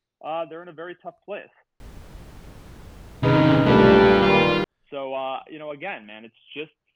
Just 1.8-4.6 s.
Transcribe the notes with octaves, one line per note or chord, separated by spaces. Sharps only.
C3 D#3 C#4 D#4 G#4 B4
B1 A#2 G3 A3 D4 G4 B4
D#3 F4